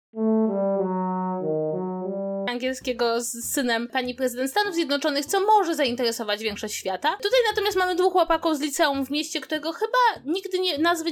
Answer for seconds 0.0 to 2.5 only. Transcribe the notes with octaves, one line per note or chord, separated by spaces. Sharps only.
A3
G3
F#3
D#3
F#3
G3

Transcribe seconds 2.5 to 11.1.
angielskiego z synem pani prezydent Stanów Zjednoczonych, co może zainteresować większość świata. Tutaj natomiast mamy dwóch chłopaków z liceum w mieście, którego chyba nigdy nie, nazwy